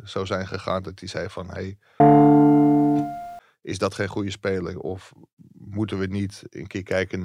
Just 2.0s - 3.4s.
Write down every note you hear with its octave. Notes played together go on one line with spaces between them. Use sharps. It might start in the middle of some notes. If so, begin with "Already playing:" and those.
Already playing: D3 A3 D4 F5